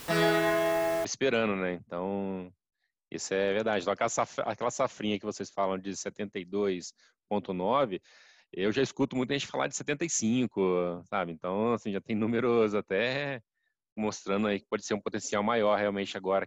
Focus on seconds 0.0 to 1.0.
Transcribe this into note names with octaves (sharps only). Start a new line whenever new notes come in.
E3 G#3